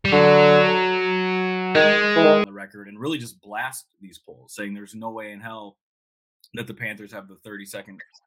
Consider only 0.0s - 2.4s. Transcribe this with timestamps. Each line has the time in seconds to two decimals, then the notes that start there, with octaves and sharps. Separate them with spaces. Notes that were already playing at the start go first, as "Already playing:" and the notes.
0.05 G3
0.12 D3 F#3
1.75 D#3 G#3
2.16 E3
2.24 D#3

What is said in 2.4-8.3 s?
the record and really just blast these polls, saying there's no way in hell that the Panthers have the 32nd